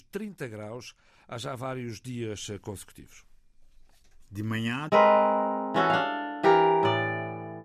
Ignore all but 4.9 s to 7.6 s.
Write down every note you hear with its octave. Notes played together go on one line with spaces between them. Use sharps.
G#3 C4 A#4 B4
E3 C#4 F#4 A4
D4 F5
E3 G4 A#4
A2 D5